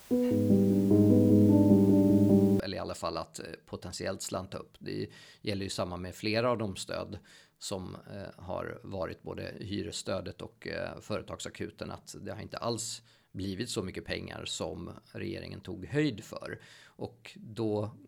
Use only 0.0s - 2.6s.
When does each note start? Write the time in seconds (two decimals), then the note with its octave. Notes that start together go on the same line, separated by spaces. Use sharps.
0.11 B3
0.30 G#2
0.50 G3
0.70 D4
0.91 G#2
1.10 B3
1.30 G#2
1.49 D4
1.70 G3
1.89 D4
2.09 G#2
2.29 G3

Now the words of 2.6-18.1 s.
eller i alla fall att eh, potentiellt slanta upp. Det gäller ju samma med flera av de stöd som har varit både hyresstödet och företagsakuten, att det har inte alls blivit så mycket pengar som regeringen tog höjd för. Och då